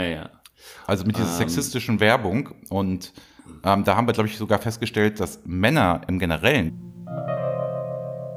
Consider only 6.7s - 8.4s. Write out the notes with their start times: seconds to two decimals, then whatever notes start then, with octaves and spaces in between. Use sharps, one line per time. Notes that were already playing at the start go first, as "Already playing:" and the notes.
Already playing: A#2 F3
7.07 C3 E3 D#5 F5
7.18 D5 E5
7.28 C#5 D#5
7.37 C5 D5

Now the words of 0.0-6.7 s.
ja. Also mit dieser. Ähm. sexistischen Werbung und ähm, da haben wir, glaube ich, sogar festgestellt, dass Männer im Generellen